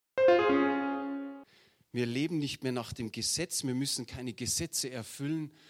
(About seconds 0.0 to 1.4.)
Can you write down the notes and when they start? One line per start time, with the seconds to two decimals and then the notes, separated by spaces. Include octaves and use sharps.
0.18 C5
0.28 F4
0.39 G#4
0.49 C#4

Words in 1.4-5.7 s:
Wir leben nicht mehr nach dem Gesetz, wir müssen keine Gesetze erfüllen,